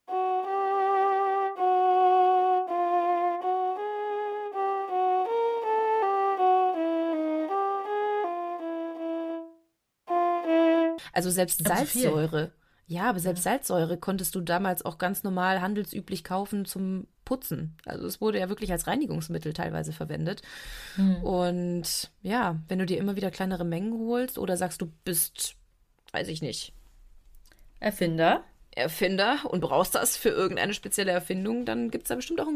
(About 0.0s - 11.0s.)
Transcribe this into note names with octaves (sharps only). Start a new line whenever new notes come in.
F#4
G4
F#4
F4
F#4
G#4
G4
F#4
A#4
A4
G4
F#4
E4
D#4
G4
G#4
F4
E4
E4
F4
E4